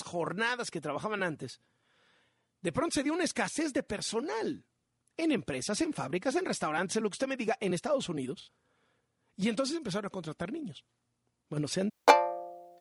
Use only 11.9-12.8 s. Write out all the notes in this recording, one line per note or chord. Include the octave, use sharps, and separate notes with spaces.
F3 D5 A5